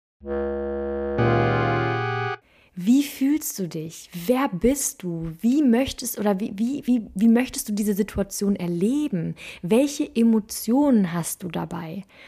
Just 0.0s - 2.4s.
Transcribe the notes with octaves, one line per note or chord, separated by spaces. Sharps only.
C#2
A#2 D#3 C#4 F4 G4 G#4 F#5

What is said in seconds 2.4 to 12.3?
Wie fühlst du dich? Wer bist du? Wie möchtest oder wie, wie, wie, wie möchtest du diese Situation erleben? Welche Emotionen hast du dabei?